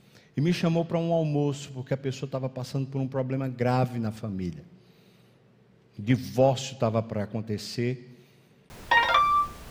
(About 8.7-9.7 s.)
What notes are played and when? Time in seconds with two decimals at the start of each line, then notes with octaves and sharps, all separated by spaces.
8.91 A#5
8.97 A#4
9.03 A#5
9.09 F5
9.14 D6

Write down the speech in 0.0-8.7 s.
E me chamou para um almoço, porque a pessoa estava passando por um problema grave na família. O divórcio estava para acontecer.